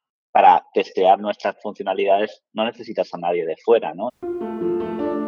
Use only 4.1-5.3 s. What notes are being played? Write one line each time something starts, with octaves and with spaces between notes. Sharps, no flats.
F4
A3
F3
A3
D4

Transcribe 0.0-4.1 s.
para testear nuestras funcionalidades no necesitas a nadie de fuera, ¿no?